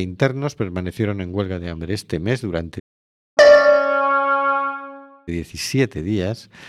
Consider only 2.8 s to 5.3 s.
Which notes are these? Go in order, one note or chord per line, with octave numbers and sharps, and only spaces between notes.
C#4 D5